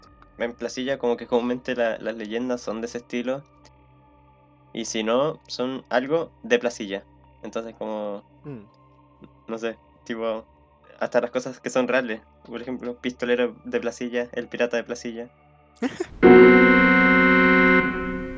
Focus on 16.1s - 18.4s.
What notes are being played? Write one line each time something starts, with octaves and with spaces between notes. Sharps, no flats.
F#3 B3 C4 F#4 A#4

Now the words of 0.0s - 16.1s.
en Placilla como que comúnmente la- las leyendas son de ese estilo. Y si no, son algo de Placilla. Entonces como, Mm. no sé, tipo, hasta las cosas que son reales. Por ejemplo, pistolero de Placilla, el pirata de Placilla.